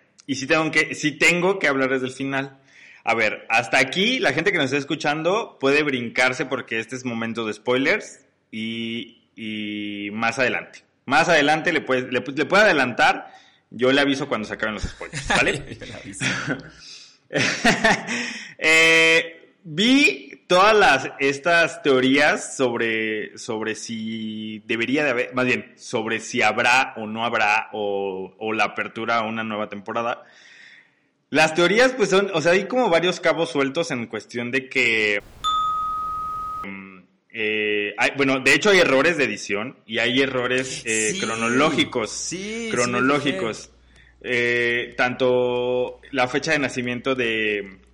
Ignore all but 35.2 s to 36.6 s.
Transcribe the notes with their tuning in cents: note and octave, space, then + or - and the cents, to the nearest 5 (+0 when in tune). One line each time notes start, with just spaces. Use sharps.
D#6 +20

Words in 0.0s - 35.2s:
Y si tengo que, si tengo que hablar desde el final. A ver, hasta aquí la gente que nos está escuchando puede brincarse porque este es momento de spoilers y, y más adelante. Más adelante le puede, le, le puede adelantar. Yo le aviso cuando se acaben los spoilers, ¿vale? eh, vi todas las estas teorías sobre sobre si debería de haber, más bien sobre si habrá o no habrá o, o la apertura a una nueva temporada. Las teorías, pues son, o sea, hay como varios cabos sueltos en cuestión de que,